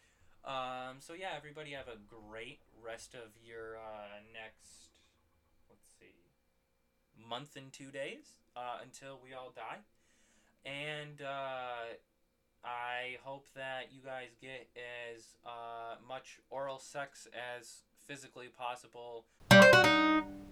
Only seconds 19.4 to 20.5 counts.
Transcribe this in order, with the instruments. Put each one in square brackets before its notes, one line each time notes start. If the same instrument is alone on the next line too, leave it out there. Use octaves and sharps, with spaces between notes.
[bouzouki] G3
C5
F#4
D#4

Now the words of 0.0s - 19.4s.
Um, so yeah, everybody have a great rest of your uh, next, let's see, month and two days uh, until we all die. And uh, I hope that you guys get as uh, much oral sex as physically possible